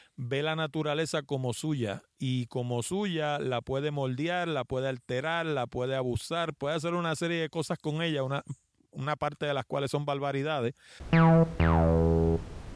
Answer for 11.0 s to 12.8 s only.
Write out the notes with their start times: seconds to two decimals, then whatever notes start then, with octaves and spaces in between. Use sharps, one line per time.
11.13 E3
11.60 E2